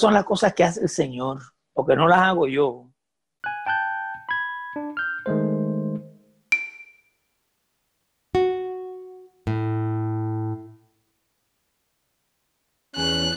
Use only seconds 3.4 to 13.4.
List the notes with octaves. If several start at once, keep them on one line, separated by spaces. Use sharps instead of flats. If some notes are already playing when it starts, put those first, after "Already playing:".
G#5 F#6
G5 A5 F#6 G6
B5 G#6
D4
F6 G6
D#3 G#3 A3 C5
D7
F#4
A2
E2 C#4 F#6